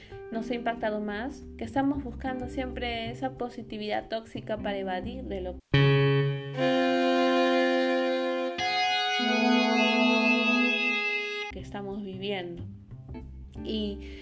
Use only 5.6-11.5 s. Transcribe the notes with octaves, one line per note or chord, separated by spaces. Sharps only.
C#3
C4 F4
G#4 F#5
A3 B3
E7